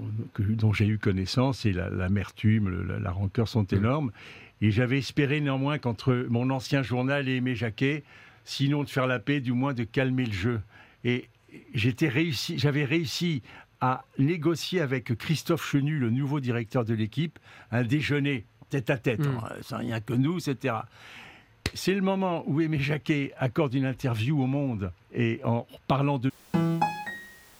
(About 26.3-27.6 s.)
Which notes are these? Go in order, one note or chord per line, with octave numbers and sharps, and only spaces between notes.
E3
G#5
A#6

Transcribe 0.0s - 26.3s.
que, dont j'ai eu connaissance. Et l'amertume, la, la, la, rancœur sont énormes. Et j'avais espéré néanmoins qu'entre mon ancien journal et Aimé Jacquet, sinon de faire la paix, du moins de calmer le jeu. Et j'étais réussi, j'avais réussi à négocier avec Christophe Chenu, le nouveau directeur de l'équipe, un déjeuner tête à tête, mmh. hein, sans rien que nous, etc c'est le moment où Aimé Jacquet accorde une interview au Monde et en parlant de